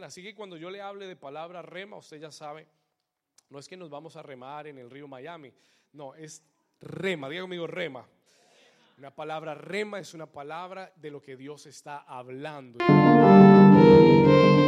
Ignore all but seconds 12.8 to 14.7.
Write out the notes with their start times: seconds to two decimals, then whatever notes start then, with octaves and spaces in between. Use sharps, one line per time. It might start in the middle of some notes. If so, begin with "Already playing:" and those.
Already playing: F4
12.88 D3
13.06 A#3
13.23 G3 A4
13.40 D3
13.57 D3
13.74 E2 A#4
13.92 E2
14.09 D3
14.25 D3 C5
14.43 D3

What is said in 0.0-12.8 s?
Así que cuando yo le hable de palabra rema, usted ya sabe, no es que nos vamos a remar en el río Miami. No, es rema. Diga conmigo rema. Una palabra rema es una palabra de lo que Dios está hablando.